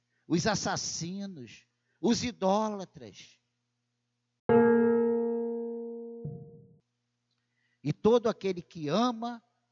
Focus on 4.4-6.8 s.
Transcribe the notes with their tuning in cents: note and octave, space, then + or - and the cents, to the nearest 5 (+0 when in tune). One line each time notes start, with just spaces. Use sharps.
A#3 +0 A4 -40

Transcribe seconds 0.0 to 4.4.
os assassinos, os idólatras.